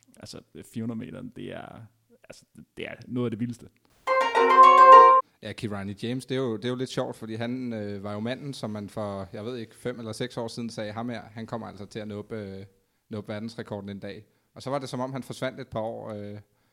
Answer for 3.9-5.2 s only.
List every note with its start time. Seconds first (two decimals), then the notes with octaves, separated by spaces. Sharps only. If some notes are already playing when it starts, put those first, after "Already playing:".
4.07 C5 C6
4.21 A#4 A#5
4.35 C4 F#4 A#4 A#5
4.49 C5 C6
4.63 C#5 C#6
4.78 C5 C6
4.92 A#4 A#5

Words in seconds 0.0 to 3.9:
Altså 400 meter, det er, altså, det er noget af det vildeste.